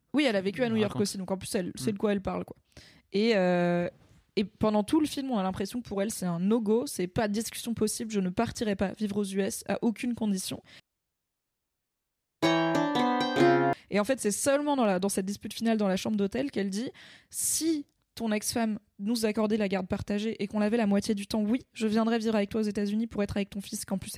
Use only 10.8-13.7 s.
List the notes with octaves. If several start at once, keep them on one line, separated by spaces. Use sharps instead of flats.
E3 C#5 G5 A#5
D4
B3 C5
G5
C#3 C4 F4